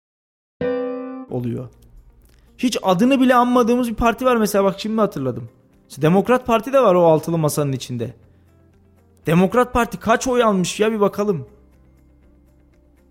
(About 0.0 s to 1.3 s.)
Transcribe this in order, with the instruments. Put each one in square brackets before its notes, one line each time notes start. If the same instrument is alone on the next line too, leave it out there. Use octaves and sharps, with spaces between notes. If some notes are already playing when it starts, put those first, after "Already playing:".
[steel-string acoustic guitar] C4 D5 [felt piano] B4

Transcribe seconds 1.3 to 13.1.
oluyor. Hiç adını bile anmadığımız bir parti var mesela bak şimdi hatırladım. Demokrat Parti de var o altılı masanın içinde. Demokrat Parti kaç oy almış ya bir bakalım.